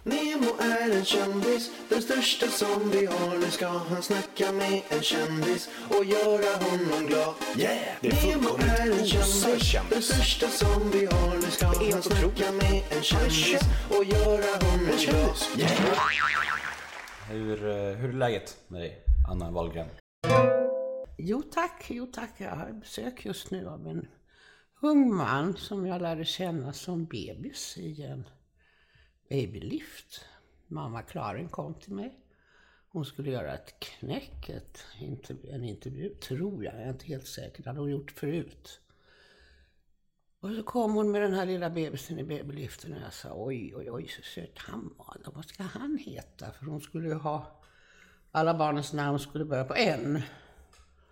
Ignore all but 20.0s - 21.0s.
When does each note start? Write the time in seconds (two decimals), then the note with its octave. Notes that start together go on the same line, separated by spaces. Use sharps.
20.24 E3
20.30 C4
20.35 B3